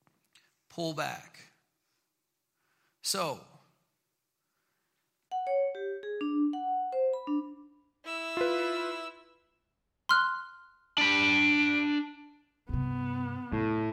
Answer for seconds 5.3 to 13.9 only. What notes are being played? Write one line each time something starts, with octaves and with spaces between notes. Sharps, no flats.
F#5
C#5
G4
G#4
D4
F#5
C5
B5
D4
E4 E6
F4 B4
C6 F6 F#6
D4 B5 D7
G2 C3 B3
F1 A2